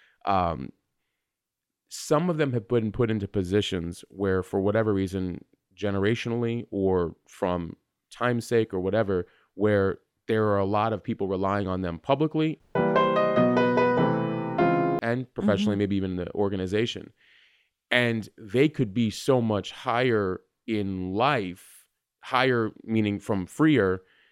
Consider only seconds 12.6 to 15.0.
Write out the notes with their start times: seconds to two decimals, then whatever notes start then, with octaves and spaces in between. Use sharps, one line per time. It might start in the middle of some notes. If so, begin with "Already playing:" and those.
12.75 E3 G3 A#3 B4
12.96 C5
13.16 D#5
13.36 B2 F#3 B3 D#5
13.57 B4
13.77 B4
13.97 C3 E3 A3 C4 B4
14.58 C#3 E3 G#3 C4 F4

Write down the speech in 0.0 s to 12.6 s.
um, some of them have been put into positions where for whatever reason generationally or from time's sake or whatever where there are a lot of people relying on them publicly